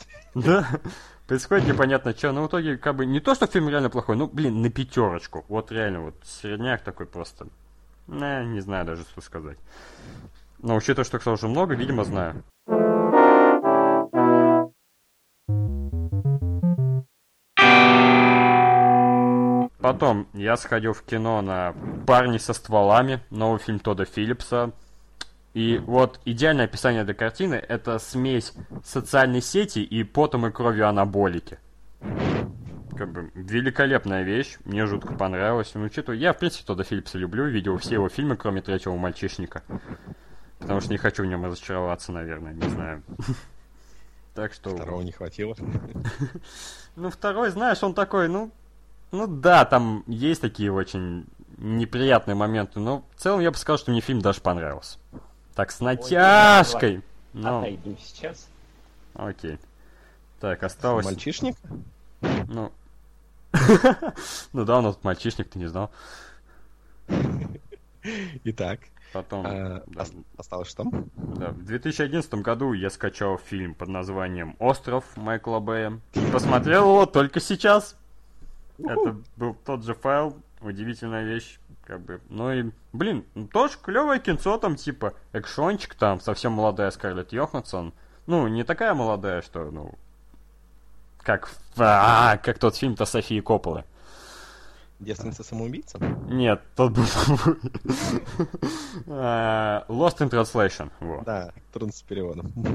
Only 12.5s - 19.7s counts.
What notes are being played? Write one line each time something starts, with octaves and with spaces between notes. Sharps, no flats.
E3 F3 G#3 A3
C4 D4 D#4 F4 F#4 A#4
A2 D3 C#4 D4 E4 G4
B2 E4
G#2
C#2
E2
G2
C#3
F2
F3
C3
B2 G4